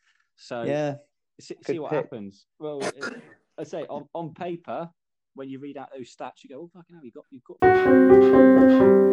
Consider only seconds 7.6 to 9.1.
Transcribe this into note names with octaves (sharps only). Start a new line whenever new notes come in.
F#4
C4
G4
C4
C4
G3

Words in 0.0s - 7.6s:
So Yeah, see, see what pick. happens. Well, it, I say on, on paper, when you read out those stats, you go, "Oh fucking hell, you got you've got